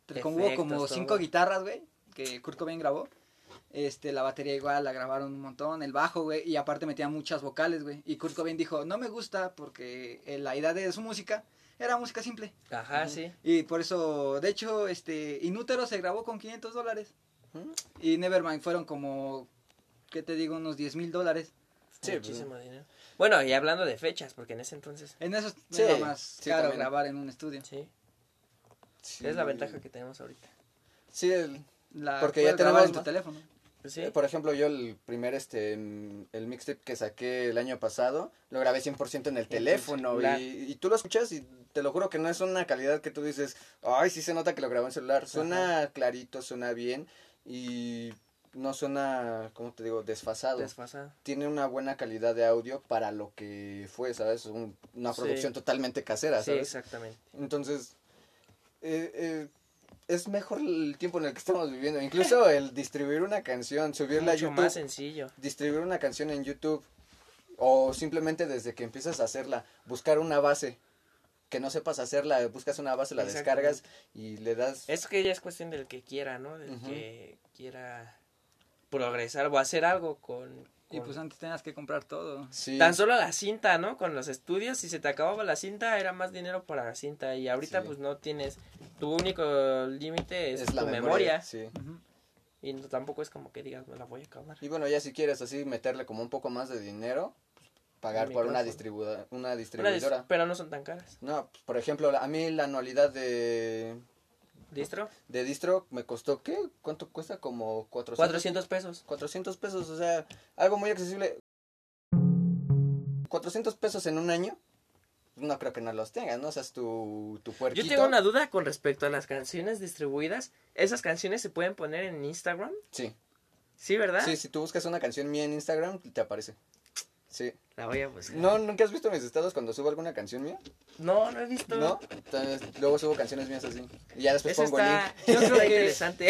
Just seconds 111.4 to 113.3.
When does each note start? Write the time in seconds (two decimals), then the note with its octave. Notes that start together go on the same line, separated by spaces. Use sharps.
112.13 C#3 F3
112.70 C#3